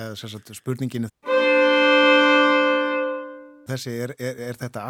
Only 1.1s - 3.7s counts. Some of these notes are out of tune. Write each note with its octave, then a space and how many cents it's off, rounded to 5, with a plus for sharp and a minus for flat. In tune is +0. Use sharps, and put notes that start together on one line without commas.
D4 +0 C5 -10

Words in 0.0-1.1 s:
eða sagt, spurninginu